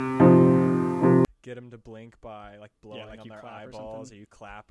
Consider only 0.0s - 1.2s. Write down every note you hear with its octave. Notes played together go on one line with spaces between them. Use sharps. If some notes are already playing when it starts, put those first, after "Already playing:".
Already playing: C3
C3 F3 C4 D#4
C3 F3 C4 D#4